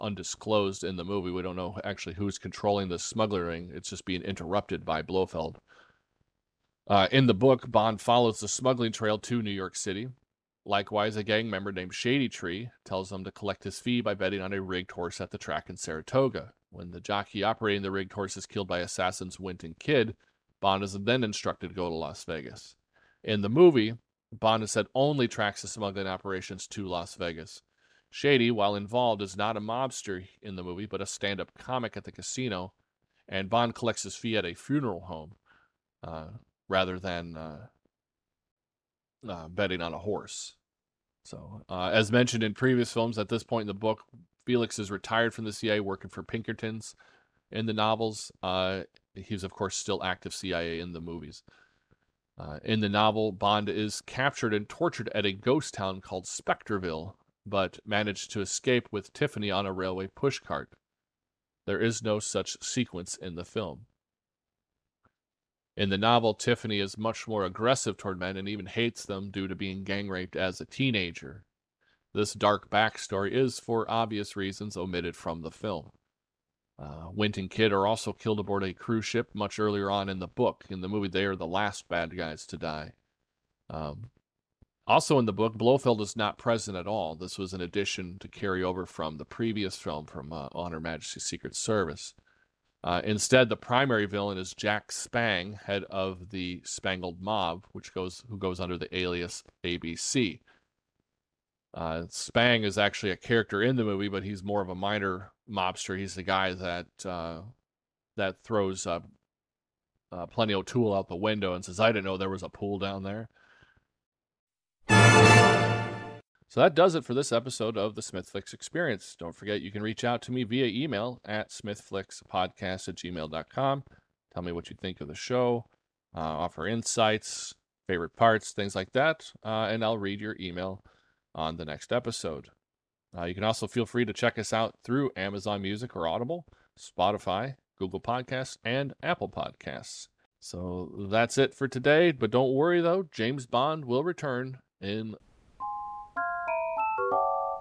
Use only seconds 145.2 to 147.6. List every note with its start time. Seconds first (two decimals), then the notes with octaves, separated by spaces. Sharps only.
145.60 G#5 C6
146.16 F5 C6 F6 G#6
146.47 E5 A#5 B5 D7 D#7
146.77 A5 E6 E7
146.98 G4 B4 C#6 F6
147.12 C#5 E5 F#5 G5 A5 D6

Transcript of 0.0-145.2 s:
undisclosed in the movie. We don't know actually who's controlling the smuggling ring. It's just being interrupted by Blofeld. Uh, in the book, Bond follows the smuggling trail to New York City. Likewise, a gang member named Shady Tree tells him to collect his fee by betting on a rigged horse at the track in Saratoga. When the jockey operating the rigged horse is killed by assassins Wint and Kidd, Bond is then instructed to go to Las Vegas. In the movie, Bond said only tracks the smuggling operations to Las Vegas. Shady, while involved, is not a mobster in the movie, but a stand up comic at the casino, and Bond collects his fee at a funeral home uh, rather than uh, uh, betting on a horse. So, uh, as mentioned in previous films, at this point in the book, Felix is retired from the CIA, working for Pinkertons. In the novels, uh, he's, of course, still active CIA in the movies. Uh, in the novel, Bond is captured and tortured at a ghost town called Spectreville, but managed to escape with Tiffany on a railway pushcart. There is no such sequence in the film. In the novel, Tiffany is much more aggressive toward men and even hates them due to being gang raped as a teenager. This dark backstory is, for obvious reasons, omitted from the film. Uh, Wint and Kidd are also killed aboard a cruise ship much earlier on in the book. In the movie, they are the last bad guys to die. Um, also in the book, Blofeld is not present at all. This was an addition to carry over from the previous film from uh, On Her Majesty's Secret Service. Uh, instead, the primary villain is Jack Spang, head of the Spangled Mob, which goes who goes under the alias ABC. Uh, Spang is actually a character in the movie, but he's more of a minor mobster. He's the guy that uh, that throws uh, uh, Plenty O'Toole out the window and says, "I didn't know there was a pool down there." So that does it for this episode of the Smithflix Experience. Don't forget you can reach out to me via email at smithflixpodcast at gmail.com. Tell me what you think of the show, uh, offer insights, favorite parts, things like that, uh, and I'll read your email on the next episode. Uh, you can also feel free to check us out through Amazon Music or Audible, Spotify, Google Podcasts, and Apple Podcasts. So that's it for today. But don't worry, though, James Bond will return in